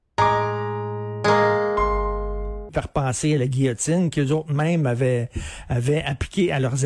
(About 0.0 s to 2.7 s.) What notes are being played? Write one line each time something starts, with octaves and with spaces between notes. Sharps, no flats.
A2 G#3 A#5 D6
G#3 A#3
G1 C6